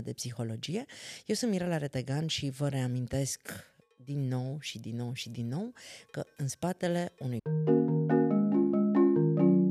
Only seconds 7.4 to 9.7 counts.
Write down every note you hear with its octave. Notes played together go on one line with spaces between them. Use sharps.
D#3
A#3 C#4 F#4 A#4
D#3
A#3 C#4 F#4 A#4
G#3
C#4 F4
G#3
C#4 F4
D#3
F#3 C#4 F4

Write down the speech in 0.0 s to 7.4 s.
de psihologie. Eu sunt Mirela Retegan și vă reamintesc din nou și din nou și din nou că în spatele unui